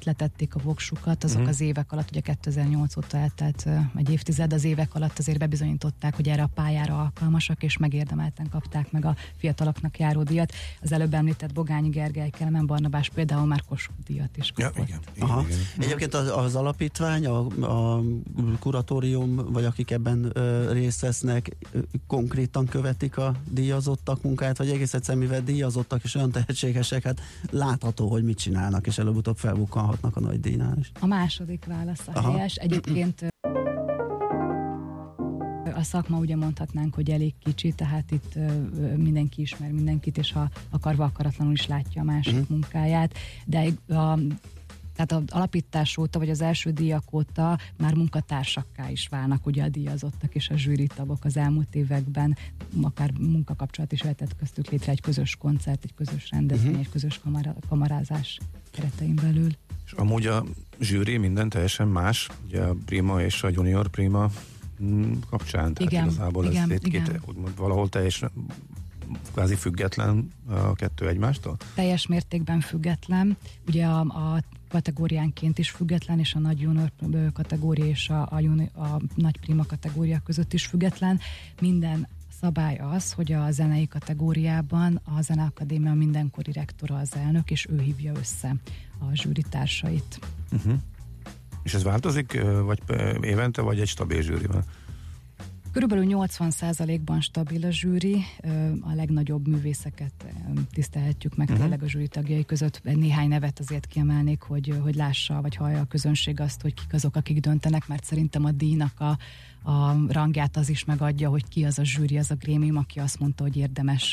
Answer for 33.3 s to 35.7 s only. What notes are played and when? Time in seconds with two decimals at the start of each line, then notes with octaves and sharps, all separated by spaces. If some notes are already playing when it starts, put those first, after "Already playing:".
33.44 F2 D3 D5
33.55 C5
33.66 D5
33.77 D#5
33.88 D5
33.99 A#4
34.10 G#4
34.21 G#4
34.30 F2 D#3 G4
34.40 F4
34.50 G4
35.19 F2 C3 D#3 F4
35.41 G4